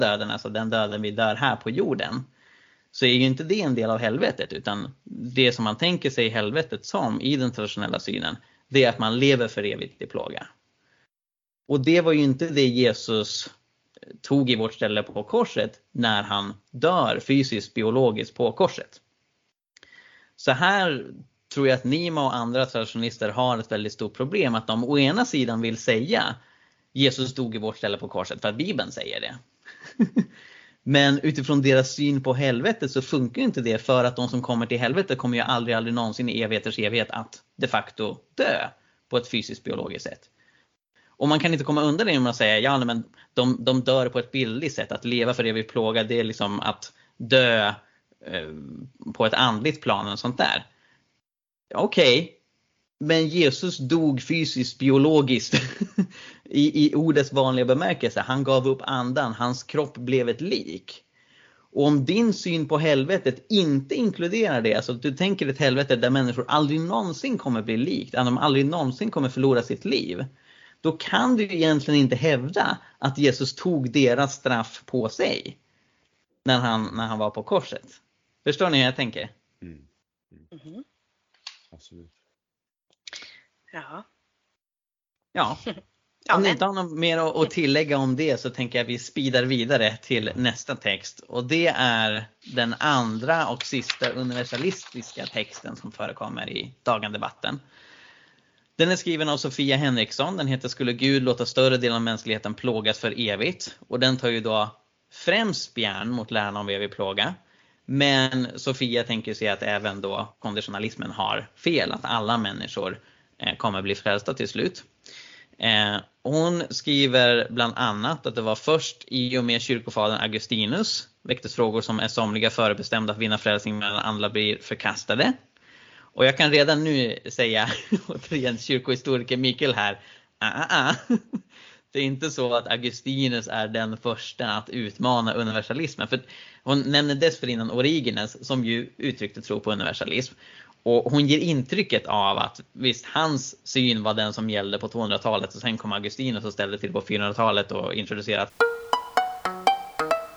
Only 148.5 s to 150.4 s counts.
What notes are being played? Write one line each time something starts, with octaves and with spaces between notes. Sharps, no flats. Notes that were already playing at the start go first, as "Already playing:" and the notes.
A#4
B5
F#5
F#3
G5
D#3
E5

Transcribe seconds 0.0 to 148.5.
döden, alltså den döden vi dör här på jorden, så är ju inte det en del av helvetet utan det som man tänker sig helvetet som i den traditionella synen, det är att man lever för evigt i plåga. Och det var ju inte det Jesus tog i vårt ställe på korset när han dör fysiskt biologiskt på korset. Så här tror jag att Nima och andra traditionalister har ett väldigt stort problem. Att de å ena sidan vill säga Jesus dog i vårt ställe på korset för att Bibeln säger det. Men utifrån deras syn på helvetet så funkar inte det för att de som kommer till helvetet kommer ju aldrig, aldrig någonsin i evigheters evighet att de facto dö på ett fysiskt biologiskt sätt. Och man kan inte komma undan det genom att säga ja men de, de dör på ett bildligt sätt. Att leva för evig plåga det är liksom att dö eh, på ett andligt plan och sånt där. Okej, okay men Jesus dog fysiskt, biologiskt I, i ordets vanliga bemärkelse. Han gav upp andan, hans kropp blev ett lik. Och om din syn på helvetet inte inkluderar det, alltså du tänker ett helvete där människor aldrig någonsin kommer bli likt, att de aldrig någonsin kommer förlora sitt liv. Då kan du egentligen inte hävda att Jesus tog deras straff på sig. När han, när han var på korset. Förstår ni hur jag tänker? Mm. Mm. Mm absolut. Ja. Ja. Om ni inte har något mer att tillägga om det så tänker jag att vi speedar vidare till nästa text. Och det är den andra och sista universalistiska texten som förekommer i Dagendebatten. Den är skriven av Sofia Henriksson. Den heter Skulle Gud låta större delen av mänskligheten plågas för evigt? Och den tar ju då främst spjärn mot läran om evig plåga. Men Sofia tänker sig att även då konditionalismen har fel, att alla människor Eh, kommer bli frälsta till slut. Eh, hon skriver bland annat att det var först i och med kyrkofadern Augustinus väcktes frågor som är somliga förebestämda att vinna frälsning medan andra blir förkastade. Och jag kan redan nu säga, återigen kyrkohistoriker Mikael här, ah, ah, ah. Det är inte så att Augustinus är den första att utmana universalismen. För hon nämner dessförinnan Origenes som ju uttryckte tro på universalism. Och hon ger intrycket av att visst, hans syn var den som gällde på 200-talet och sen kom Augustinus och ställde till på 400-talet och introducerade